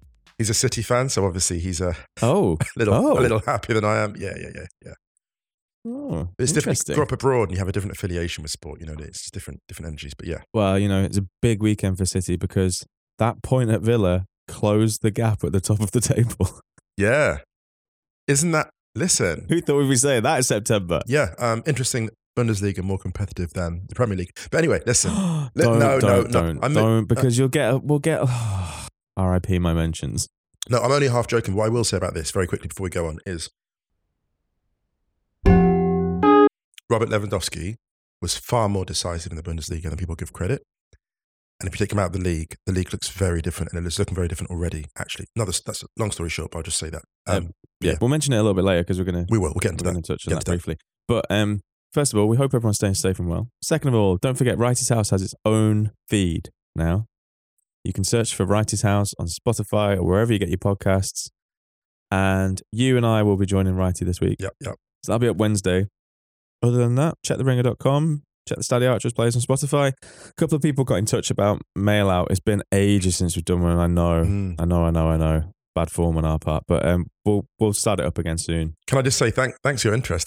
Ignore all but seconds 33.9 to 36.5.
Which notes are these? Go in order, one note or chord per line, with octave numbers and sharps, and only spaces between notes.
F2 G4 F#5
D4 G#4